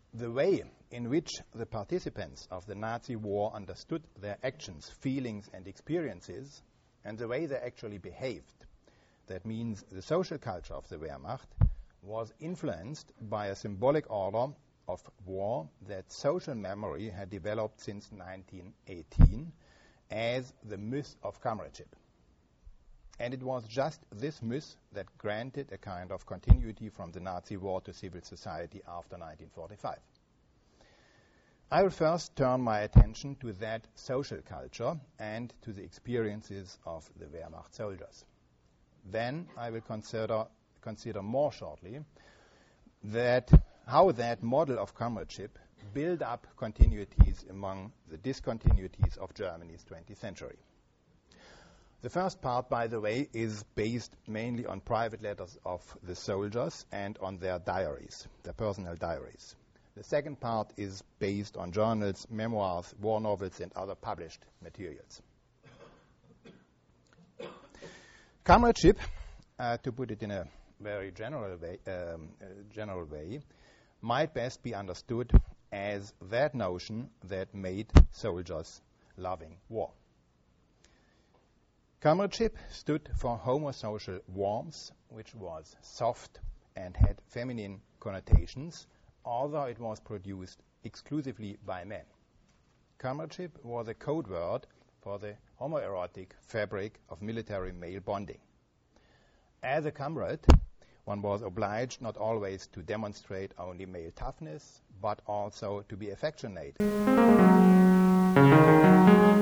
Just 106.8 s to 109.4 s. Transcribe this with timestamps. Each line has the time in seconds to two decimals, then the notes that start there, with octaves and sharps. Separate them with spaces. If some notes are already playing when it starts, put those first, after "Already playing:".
Already playing: G#3
107.07 C4
107.17 A#3
107.28 G#3
107.39 F#3
108.36 C#3
108.52 D#3
108.68 D#3
108.84 F#3
109.07 G#3